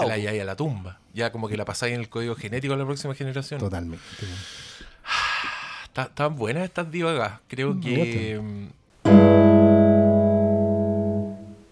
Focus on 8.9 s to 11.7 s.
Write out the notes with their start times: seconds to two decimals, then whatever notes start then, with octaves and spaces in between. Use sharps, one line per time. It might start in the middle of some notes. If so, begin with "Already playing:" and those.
9.05 G2 G#3 E4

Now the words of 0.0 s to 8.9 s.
te la lleváis a la tumba. Ya como que la pasáis en el código genético a la próxima generación. Totalmente. Está- Están buenas estas divagas. Creo Me que.